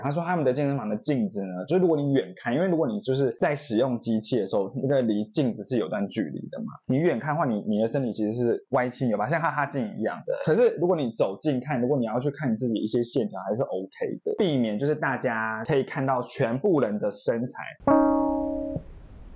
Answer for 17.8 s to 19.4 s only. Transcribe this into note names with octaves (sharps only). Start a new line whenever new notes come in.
C#4 D#4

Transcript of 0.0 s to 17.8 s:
他说他们的健身房的镜子呢，就是如果你远看，因为如果你就是在使用机器的时候，那个离镜子是有段距离的嘛。你远看的话，你你的身体其实是歪七扭八，像哈哈镜一样的。可是如果你走近看，如果你要去看你自己一些线条，还是 OK 的，避免就是大家可以看到全部人的身材。